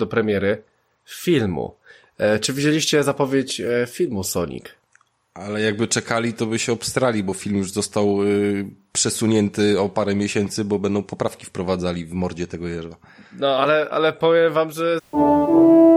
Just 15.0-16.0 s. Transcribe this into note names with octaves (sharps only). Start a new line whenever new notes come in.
E2 D3 D4
F#2 C#3 E3 E4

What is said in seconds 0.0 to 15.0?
do premiery filmu. E, czy widzieliście zapowiedź e, filmu Sonic? Ale jakby czekali, to by się obstrali, bo film już został y, przesunięty o parę miesięcy, bo będą poprawki wprowadzali w mordzie tego jeża. No, ale, ale powiem wam, że